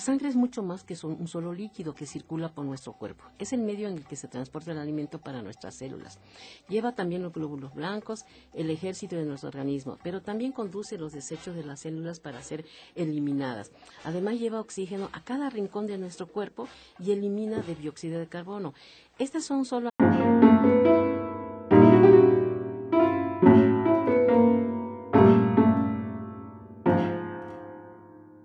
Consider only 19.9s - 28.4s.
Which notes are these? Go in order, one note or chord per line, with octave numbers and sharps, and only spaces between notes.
G#2 F3
A#3
A3
B3
E4
A#2 G3 D#4
E4
F#4
G4
F#4
E4
F4
A2 F#3
E4
B3
A#3
A#2 G3 A3
A3
G#2 F3